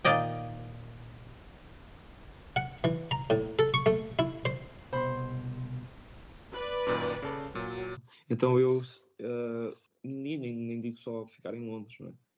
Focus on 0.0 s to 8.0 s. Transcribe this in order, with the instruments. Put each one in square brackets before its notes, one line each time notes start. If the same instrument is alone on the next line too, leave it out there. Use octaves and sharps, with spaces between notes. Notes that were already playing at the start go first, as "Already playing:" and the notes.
[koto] A#2 D#3 D5 D#5 G5
[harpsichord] F#5
E3
A#5
A2
A4
C#6
A3
E4
C5
[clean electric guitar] C2 B2 C6 [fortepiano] C5 B5
[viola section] B4 D5
[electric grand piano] F#2 A#2 D#3
C#3 A4
[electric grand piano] A#2 [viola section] F#3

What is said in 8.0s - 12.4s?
É? Então eu uh, nem, nem, nem, digo só ficar em Londres, é?